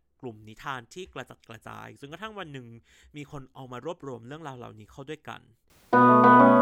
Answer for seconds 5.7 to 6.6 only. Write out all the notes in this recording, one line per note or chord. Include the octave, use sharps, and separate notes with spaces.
B2 B3
A3
B2 B3
A3 C#4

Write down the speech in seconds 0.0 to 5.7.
กลุ่มนิทานที่กระจัดกระจายจนกระทั่งวันหนึ่งมีคนเอามารวบรวมเรื่องราวเหล่านี้เข้าด้วยกัน